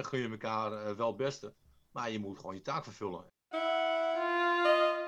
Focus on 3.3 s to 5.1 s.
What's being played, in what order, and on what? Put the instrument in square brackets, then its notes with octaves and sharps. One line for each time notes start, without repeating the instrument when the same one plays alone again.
[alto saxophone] E4 [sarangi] F#5
[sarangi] F4
[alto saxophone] D#5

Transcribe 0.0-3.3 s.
gun je elkaar eh, wel het beste. Maar je moet gewoon je taak vervullen.